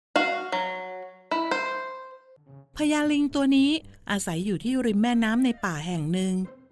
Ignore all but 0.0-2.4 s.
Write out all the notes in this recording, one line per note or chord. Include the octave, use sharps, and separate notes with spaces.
F#4 F5
F#3
E4
C5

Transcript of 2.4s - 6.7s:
พญาลิงตัวนี้อาศัยอยู่ที่ริมแม่น้ำในป่าแห่งหนึ่ง